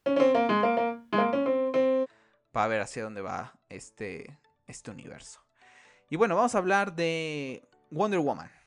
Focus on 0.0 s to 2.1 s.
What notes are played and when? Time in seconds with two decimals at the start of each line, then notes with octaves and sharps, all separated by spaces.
0.06 C#4
0.16 C#4
0.20 C4
0.35 A#3
0.49 G#3
0.63 A#3
0.77 A#3
1.13 G#3
1.18 A#3
1.33 C#4
1.46 C4
1.74 C4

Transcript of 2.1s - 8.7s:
para ver hacia dónde va este, este universo. Y bueno, vamos a hablar de Wonder Woman.